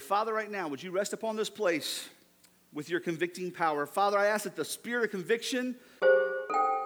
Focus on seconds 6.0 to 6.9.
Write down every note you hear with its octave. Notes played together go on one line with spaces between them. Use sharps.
G4 G#4 C5
A4 G5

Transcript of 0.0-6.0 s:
Father, right now, would you rest upon this place with your convicting power? Father, I ask that the spirit of conviction